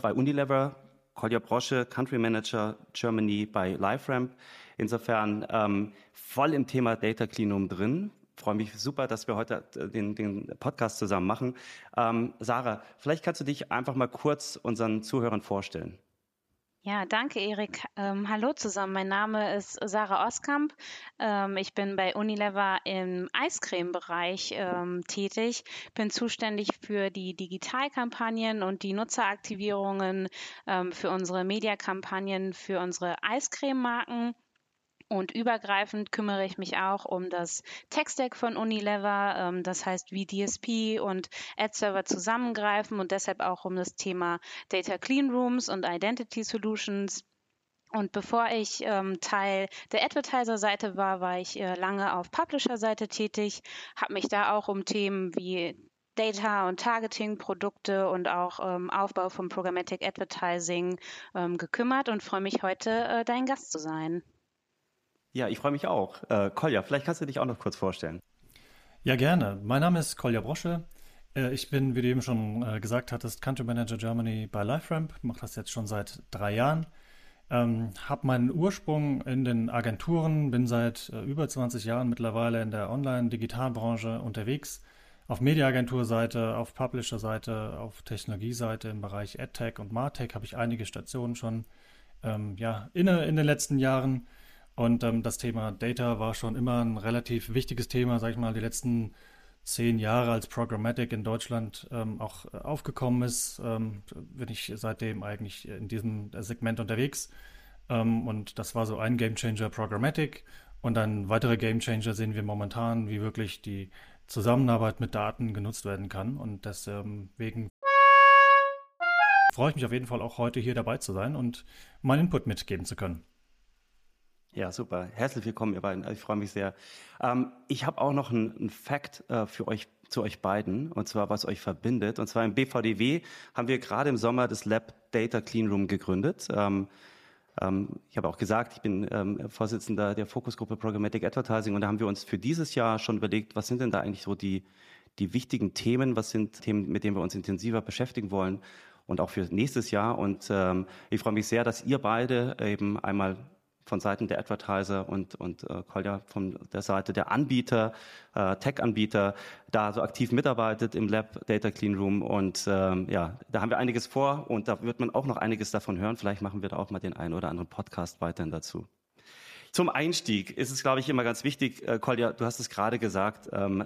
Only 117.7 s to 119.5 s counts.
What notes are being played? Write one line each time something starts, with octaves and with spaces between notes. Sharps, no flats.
C#5
F5
G#5
G5